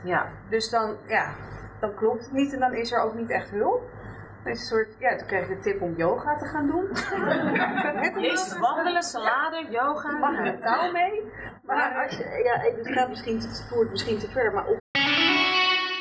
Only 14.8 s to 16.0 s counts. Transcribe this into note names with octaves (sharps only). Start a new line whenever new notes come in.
C#4
D4
E4
F#4